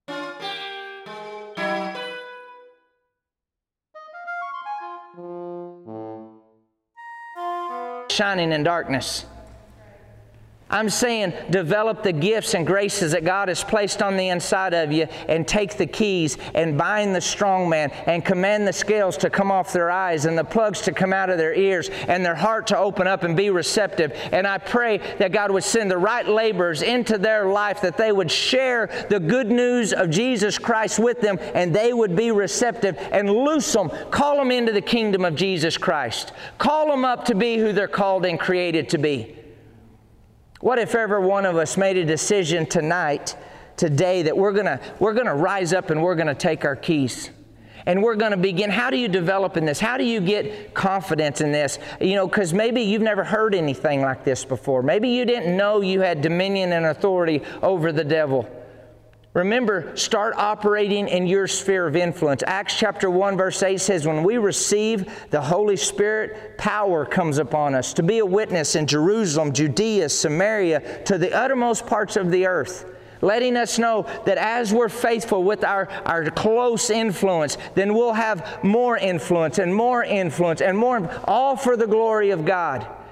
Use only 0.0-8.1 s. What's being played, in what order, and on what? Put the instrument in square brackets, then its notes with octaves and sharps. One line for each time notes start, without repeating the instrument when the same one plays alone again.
[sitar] C#4 F4
A#3 G4
G#3
F#3 E4
B4
[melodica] D#5
F5
F5
C#6
C6
G#5
F4
[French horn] F3
A2
[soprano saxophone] A#5
[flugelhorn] F4 [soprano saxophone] F5 [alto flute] C6
[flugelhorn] B3